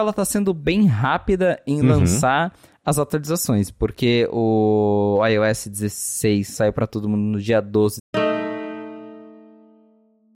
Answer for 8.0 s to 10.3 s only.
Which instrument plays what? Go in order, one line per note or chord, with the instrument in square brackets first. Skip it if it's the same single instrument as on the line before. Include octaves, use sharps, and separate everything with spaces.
[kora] A3 D#4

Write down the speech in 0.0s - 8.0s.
ela tá sendo bem rápida em uhum. lançar as atualizações, porque o iOS 16 saiu para todo mundo no dia 12